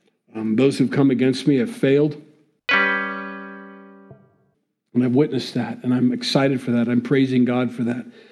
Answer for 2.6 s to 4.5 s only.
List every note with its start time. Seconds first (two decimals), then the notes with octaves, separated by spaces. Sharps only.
2.69 G3 C#4 B4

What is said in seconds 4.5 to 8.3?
and I've witnessed that, and I'm excited for that. I'm praising God for that.